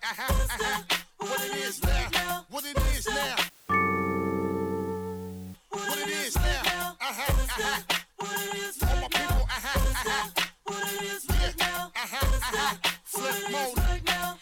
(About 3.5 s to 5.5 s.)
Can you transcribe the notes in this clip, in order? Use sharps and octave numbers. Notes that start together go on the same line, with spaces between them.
C2 F#2 A4 D6 A6 C#7